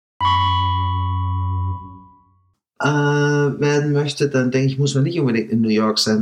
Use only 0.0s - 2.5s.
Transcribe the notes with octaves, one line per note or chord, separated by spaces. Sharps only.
F#2 B5 C#6